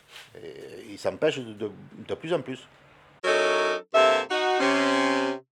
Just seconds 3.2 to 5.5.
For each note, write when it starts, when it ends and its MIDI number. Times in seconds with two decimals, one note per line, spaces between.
3.25 3.75 54
3.25 3.75 61
3.25 3.75 63
3.25 3.75 64
3.25 3.75 69
3.25 3.75 70
3.94 4.20 43
3.94 4.20 48
3.94 4.20 58
3.94 4.20 69
3.94 4.20 76
4.30 4.59 63
4.30 4.59 66
4.60 5.31 48
4.60 5.31 61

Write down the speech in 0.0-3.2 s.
il s'empêche de, de, plus en plus.